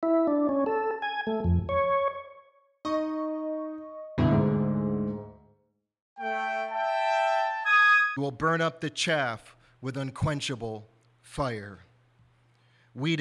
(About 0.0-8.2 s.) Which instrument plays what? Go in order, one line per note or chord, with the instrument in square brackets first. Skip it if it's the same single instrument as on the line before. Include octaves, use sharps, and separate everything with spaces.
[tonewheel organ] E4
D4
C#4
A4
G#5
A3
F2
C#5
[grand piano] D#4 [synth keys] D#5 C#6
[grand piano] C2 G2 B2 [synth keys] D3 G#4
[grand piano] D2 G#2
[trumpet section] A3 G5
[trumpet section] E5 G5 [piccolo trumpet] A5
[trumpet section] D#6 [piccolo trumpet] G#6